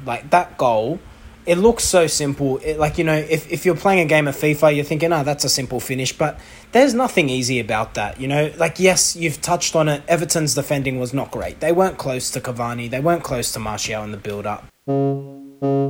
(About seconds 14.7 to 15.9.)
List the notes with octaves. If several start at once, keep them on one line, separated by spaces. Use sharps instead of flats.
C#3
C#3